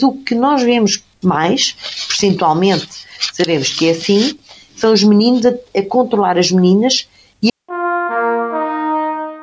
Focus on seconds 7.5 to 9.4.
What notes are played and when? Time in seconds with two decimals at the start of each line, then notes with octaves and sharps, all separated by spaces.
7.69 F4
8.09 A#3
8.52 D#4